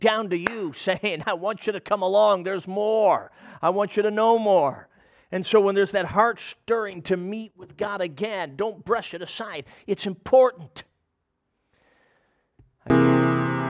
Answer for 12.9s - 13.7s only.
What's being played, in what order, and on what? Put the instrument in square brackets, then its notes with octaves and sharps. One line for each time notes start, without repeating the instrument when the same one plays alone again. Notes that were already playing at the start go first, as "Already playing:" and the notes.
Already playing: [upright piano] C3 E3 A#3 E4 G#4 [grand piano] C4